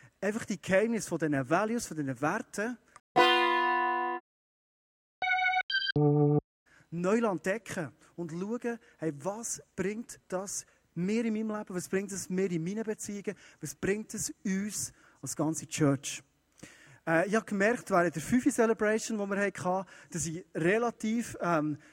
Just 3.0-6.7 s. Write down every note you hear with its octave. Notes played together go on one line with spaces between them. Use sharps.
B3 F4 B4
F#5
G6
D3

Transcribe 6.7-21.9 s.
neu entdecken und schauen, hey, was bringt das mir in meinem Leben, was bringt es mir in meinen Beziehungen, was bringt es uns als ganze Church. Äh, ich habe gemerkt, während der 5 Celebration, die wir hatten, dass ich relativ ähm,